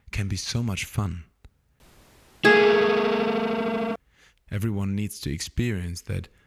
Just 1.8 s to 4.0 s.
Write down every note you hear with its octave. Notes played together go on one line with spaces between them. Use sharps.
A3 A#3 G#4